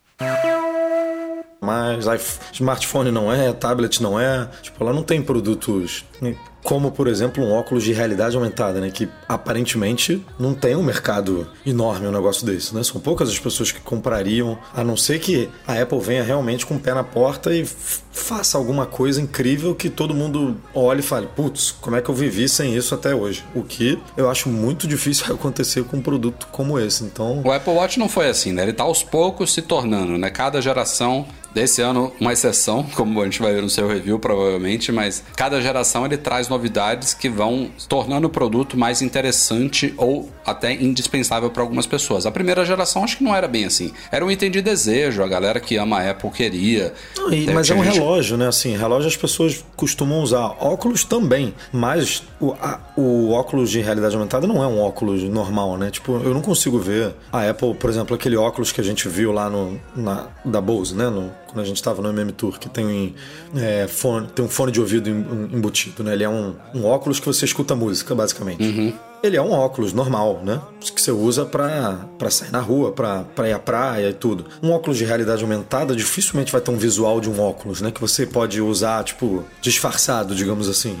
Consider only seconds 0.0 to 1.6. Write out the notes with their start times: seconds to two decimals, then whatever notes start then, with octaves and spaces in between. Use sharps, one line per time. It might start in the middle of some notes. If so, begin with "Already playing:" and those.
0.21 C3 E5
0.44 E4